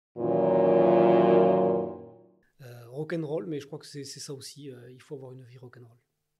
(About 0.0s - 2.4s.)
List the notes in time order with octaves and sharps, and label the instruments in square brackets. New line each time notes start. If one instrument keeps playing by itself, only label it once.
[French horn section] F#2 A#2 D#3 E3 F#3 F4